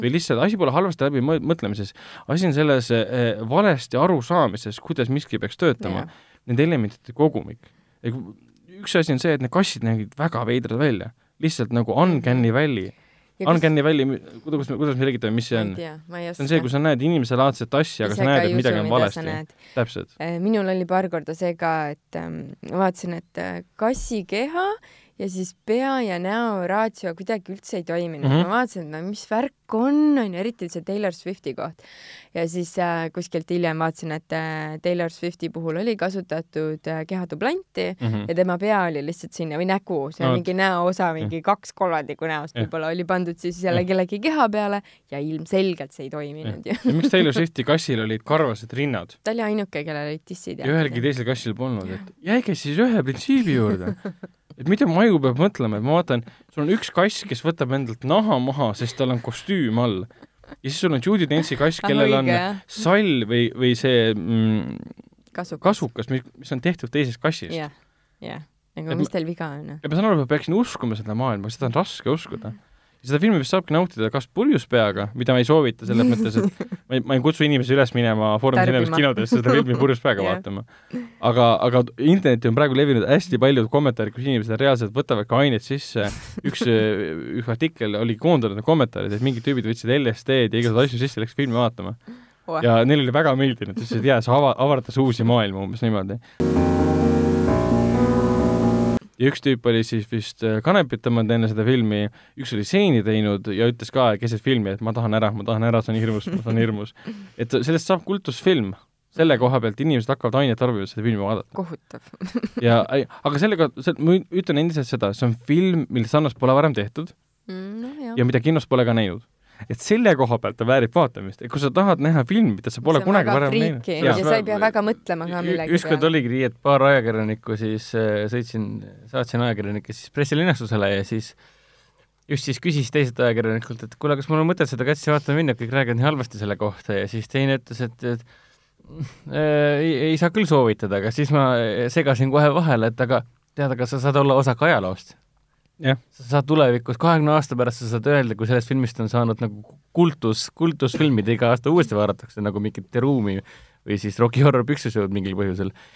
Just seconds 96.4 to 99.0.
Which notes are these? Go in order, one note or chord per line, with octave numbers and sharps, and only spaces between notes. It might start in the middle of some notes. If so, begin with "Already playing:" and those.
Already playing: F2 D#3 F#3 A#3
F2
D#3
A#3
F#3
A#1
A#2
B3
F#3
A#1
A#2